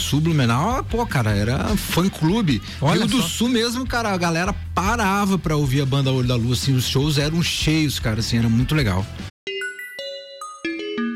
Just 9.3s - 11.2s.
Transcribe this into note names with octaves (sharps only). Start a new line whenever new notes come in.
G4
F#6
B6
C#5
D#6
E4
G#4
A#3